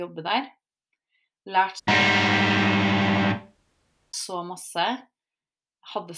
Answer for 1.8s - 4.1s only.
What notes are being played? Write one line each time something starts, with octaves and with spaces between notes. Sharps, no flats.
G#2 G3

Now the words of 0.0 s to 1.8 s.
jobbe der. Lært